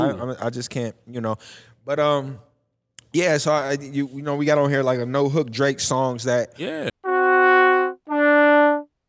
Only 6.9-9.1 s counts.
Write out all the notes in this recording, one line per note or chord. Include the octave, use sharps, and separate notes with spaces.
C4 F#4
D4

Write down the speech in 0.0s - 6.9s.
I, I, just can't, you know. But um, yeah. So I, you, you know, we got on here like a no hook Drake songs that, Yeah.